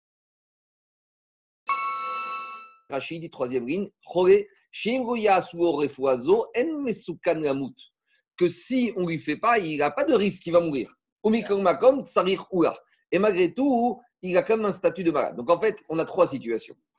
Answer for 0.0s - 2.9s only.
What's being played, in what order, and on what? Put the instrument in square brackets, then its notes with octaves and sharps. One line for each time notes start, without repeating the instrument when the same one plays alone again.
[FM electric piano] C#6 [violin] E6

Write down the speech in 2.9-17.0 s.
Rachid dit troisième ligne, que si on ne lui fait pas, il n'a pas de risque, il va mourir. Et malgré tout, il a quand même un statut de malade. Donc en fait, on a trois situations.